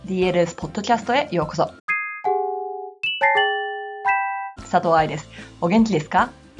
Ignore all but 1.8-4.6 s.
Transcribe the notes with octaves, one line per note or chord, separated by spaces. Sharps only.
D#6 G#6 C7 D#7
G4 G#4 F#5 G#5
E7 F#7
C#5 G#5 A5 A6 A#6 C7
G#4 G5 A6 F#7
G5 B5 G6 B6 E7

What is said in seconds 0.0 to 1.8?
DLS ポッドキャストへようこそ。